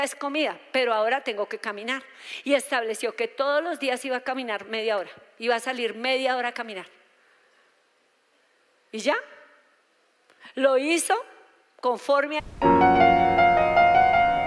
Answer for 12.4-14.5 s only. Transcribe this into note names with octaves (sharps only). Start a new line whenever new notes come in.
F#2 F3 A#3 C#4 A#5
F#5
F#5
F5
F#5
F5
D#5
F5
F#5
F5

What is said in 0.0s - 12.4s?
es comida, pero ahora tengo que caminar. Y estableció que todos los días iba a caminar media hora, iba a salir media hora a caminar. Y ya, lo hizo conforme